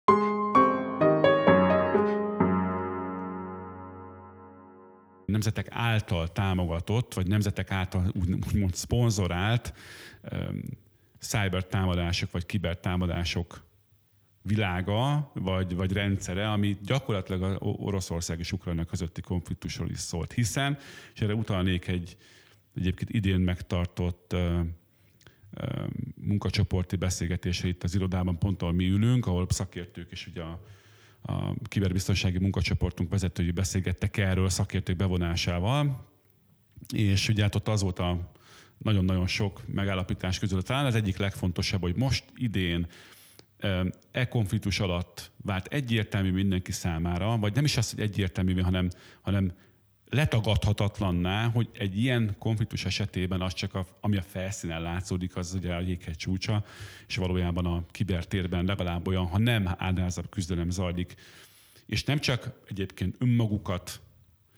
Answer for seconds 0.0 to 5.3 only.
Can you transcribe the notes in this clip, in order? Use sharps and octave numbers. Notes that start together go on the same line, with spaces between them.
G#3 C6
C4 C#6
D#3 D#5
C#5
F#2 C#5
D#5
G#3
F#2